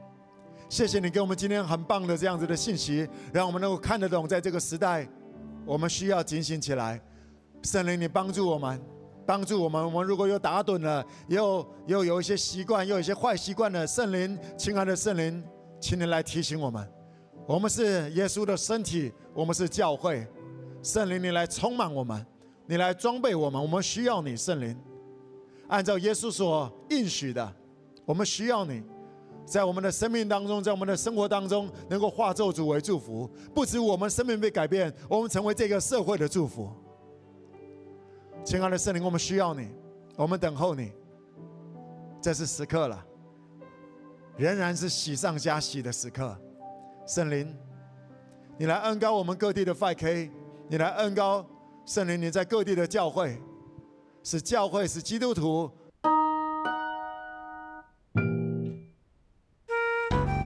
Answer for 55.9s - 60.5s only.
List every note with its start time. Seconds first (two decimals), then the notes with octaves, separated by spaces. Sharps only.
56.04 D#4
56.65 F#5
58.15 A#2 E3 G4 F6 D7
59.69 A#4
60.11 F#1 C#2 B4
60.26 G5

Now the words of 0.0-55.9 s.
谢谢你给我们今天很棒的这样子的信息，让我们能够看得懂，在这个时代，我们需要警醒起来。圣灵，你帮助我们，帮助我们。我们如果有打盹了，又又有一些习惯，又有一些坏习惯的圣灵，亲爱的圣灵，请你来提醒我们。我们是耶稣的身体，我们是教会。圣灵，你来充满我们，你来装备我们。我们需要你，圣灵。按照耶稣所应许的，我们需要你。在我们的生命当中，在我们的生活当中，能够化咒诅为祝福。不止我们生命被改变，我们成为这个社会的祝福。亲爱的圣灵，我们需要你，我们等候你。这是时刻了，仍然是喜上加喜的时刻。圣灵，你来恩膏我们各地的 5K，你来恩膏圣灵，你在各地的教会，使教会使基督徒